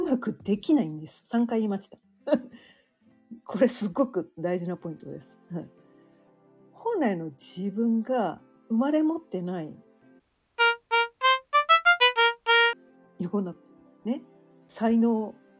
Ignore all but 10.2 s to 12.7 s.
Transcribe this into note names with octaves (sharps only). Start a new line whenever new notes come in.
A#4
A#4
C5
D5
E5
F5
B4
A#4
A#4